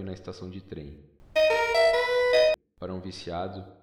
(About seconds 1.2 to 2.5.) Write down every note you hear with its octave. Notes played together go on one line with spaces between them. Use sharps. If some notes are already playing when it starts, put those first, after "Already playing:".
D#5
A#4
E5
B4
D#5